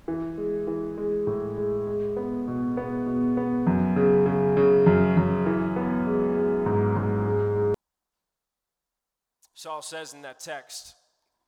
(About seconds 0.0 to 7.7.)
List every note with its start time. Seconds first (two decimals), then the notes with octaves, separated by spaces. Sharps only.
0.08 E3
0.38 G#3
0.67 E3
0.98 G#3
1.27 A2
1.58 G#3
1.87 G#3
2.17 B3
2.48 B2
2.77 B3
3.06 B2
3.37 B3
3.67 F#2
3.96 C#3
4.26 C#3
4.57 C#3
4.86 F#2
5.17 F#2
5.46 E3
5.76 B3
6.07 G#3
6.35 G#3
6.66 G#2
6.96 G#2
7.26 G#3
7.55 G#3